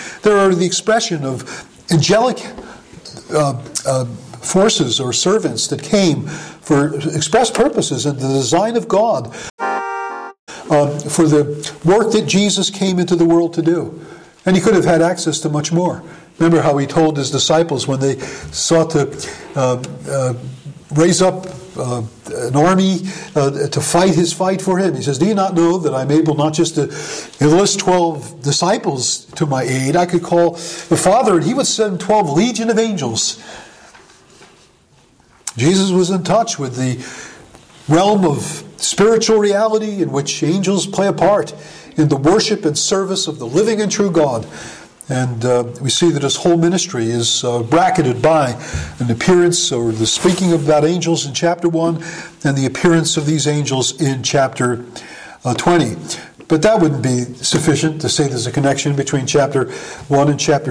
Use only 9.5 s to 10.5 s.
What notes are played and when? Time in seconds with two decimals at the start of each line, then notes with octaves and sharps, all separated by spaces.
9.59 G#3 C4 F4 G4 A#4
10.10 A#3 C#4 F4